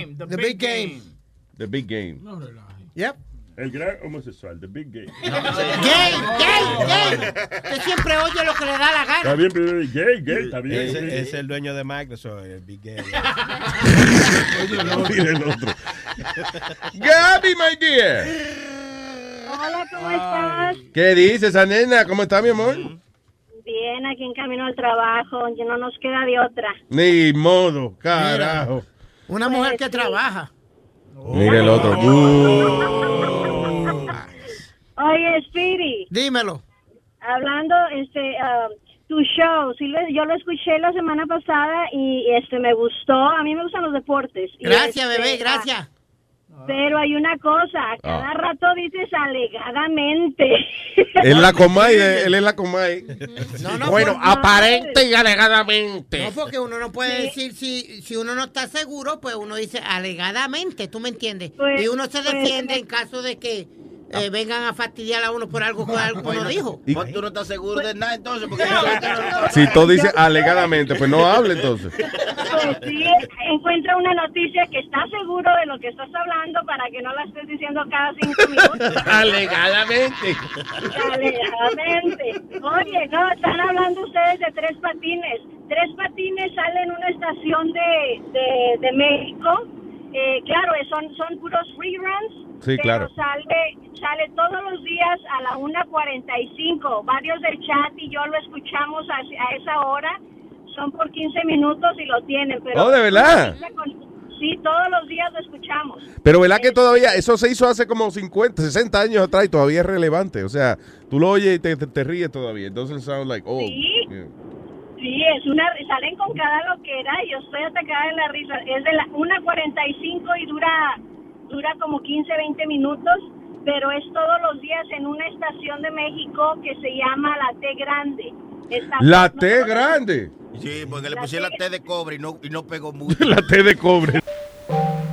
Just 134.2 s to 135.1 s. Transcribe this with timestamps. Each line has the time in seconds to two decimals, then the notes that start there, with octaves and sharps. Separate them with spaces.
134.27 D5
134.69 D#3 F3 A#4 G5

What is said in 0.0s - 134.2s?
game, the, big game. The big game. Yep. El gran homosexual, the big gay. Gay, gay, gay. Usted siempre oye lo que le da la Está gana. bien, pero gay, gay, está bien. Es el dueño de Microsoft, el Big Gay. Mira el otro. Gaby, my dear. Hola, ¿cómo estás? ¿Qué dice esa nena? ¿Cómo está, mi amor? Bien, aquí en camino al trabajo, ya no nos queda de otra. Ni modo, carajo. Una mujer que trabaja. Mira el otro. Uh. Oye, Speedy, Dímelo. hablando, este, ah, tu show, sí, yo lo escuché la semana pasada y este me gustó. A mí me gustan los deportes. Y, Gracias, este, bebé, ah, gracias. Pero hay una cosa, a cada Ah. rato dices alegadamente. Él la comay, de- él es la comay. No, no, bueno, por- aparente y alegadamente. No, porque uno no puede decir si, si uno no está seguro, pues uno dice alegadamente, ¿tú me entiendes? Pues- y uno se pues- defiende en caso de que eh, vengan a fastidiar a uno por algo que algo uno dijo. Y- tú no estás seguro de nada entonces, porque Si tú dices alegadamente, pues no hable entonces. Pues sí, encuentra una noticia que está seguro de lo que estás hablando para que no la estés diciendo cada cinco minutos. Alegadamente. Alegadamente. Oye, no, están hablando ustedes de tres patines. Tres patines sale en una estación de, de, de México. Eh, claro, eh, son, son puros reruns. Sí, pero claro. Sale, sale todos los días a la 1.45. Varios del chat y yo lo escuchamos a, a esa hora. Son por 15 minutos y lo tienen. Pero Oh, ¿de verdad? Sí, todos los días lo escuchamos. Pero ¿verdad que todavía eso se hizo hace como 50, 60 años atrás y todavía es relevante? O sea, tú lo oyes y te, te, te ríes todavía. It doesn't sound like old. Sí. Yeah. Sí, es una, salen con cada loquera y yo estoy atacada de la risa. Es de la 1.45 y dura, dura como 15, 20 minutos, pero es todos los días en una estación de México que se llama La T Grande. La T grande. Sí, porque le pusieron la T de cobre y no, y no pegó mucho. La T de cobre.